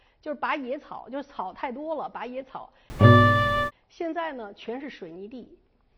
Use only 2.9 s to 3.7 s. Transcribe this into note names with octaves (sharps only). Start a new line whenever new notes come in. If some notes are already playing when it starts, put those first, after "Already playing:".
G#2 B2 D5